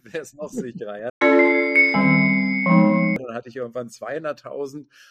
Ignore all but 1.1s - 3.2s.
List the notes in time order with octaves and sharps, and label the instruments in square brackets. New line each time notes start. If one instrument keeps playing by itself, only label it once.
[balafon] C#4 F4 A4 D5 [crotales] C#7
[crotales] C7
C#7
[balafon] D#3 G3 C4
F3 G#3 B3 D#4